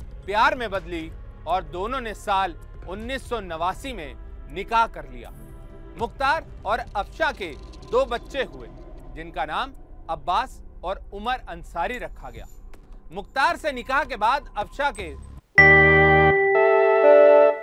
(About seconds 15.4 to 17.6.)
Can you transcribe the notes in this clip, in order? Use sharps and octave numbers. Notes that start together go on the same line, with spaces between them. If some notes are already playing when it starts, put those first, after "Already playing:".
D#2 G4 D5 G5 B6
A4 E5
D4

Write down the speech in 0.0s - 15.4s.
प्यार में बदली और दोनों ने साल उन्नीस सौ नवासी में निकाह कर लिया। मुख्तार और अफशा के दो बच्चे हुए, जिनका नाम अब्बास और उमर अंसारी रखा गया। मुख्तार से निकाह के बाद अफशा के